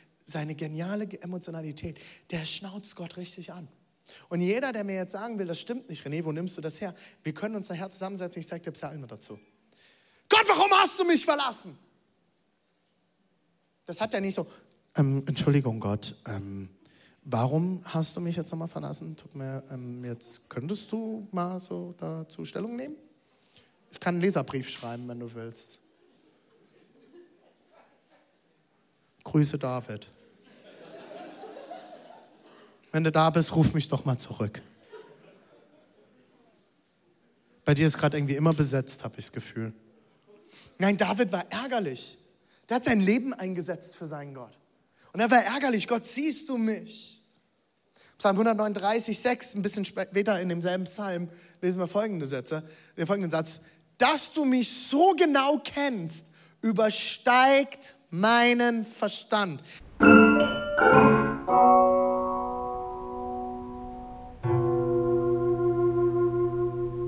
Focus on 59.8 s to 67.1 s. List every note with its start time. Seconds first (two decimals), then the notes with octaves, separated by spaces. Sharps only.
60.00 G2 A3 F6 E7
60.36 D5 F#7
60.78 A4 G5 F6 F#6
60.91 C#2 A3 C#4 C6 D#7
61.47 F#3 B3 C#6 E6
64.43 B2 F4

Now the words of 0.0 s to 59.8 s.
seine geniale Emotionalität. Der schnauzt Gott richtig an. Und jeder, der mir jetzt sagen will, das stimmt nicht, René, wo nimmst du das her? Wir können uns nachher zusammensetzen, ich zeige dir Psalmen dazu. Gott, warum hast du mich verlassen? Das hat er nicht so, ähm, Entschuldigung Gott, ähm, warum hast du mich jetzt nochmal verlassen? Tut mir, ähm, jetzt könntest du mal so dazu Stellung nehmen? Ich kann einen Leserbrief schreiben, wenn du willst. Grüße David. Wenn du da bist, ruf mich doch mal zurück. Bei dir ist gerade irgendwie immer besetzt, habe ich das Gefühl. Nein, David war ärgerlich. Der hat sein Leben eingesetzt für seinen Gott. Und er war ärgerlich. Gott, siehst du mich? Psalm 139, 6, ein bisschen später in demselben Psalm, lesen wir folgende Sätze, den folgenden Satz. Dass du mich so genau kennst, übersteigt meinen Verstand.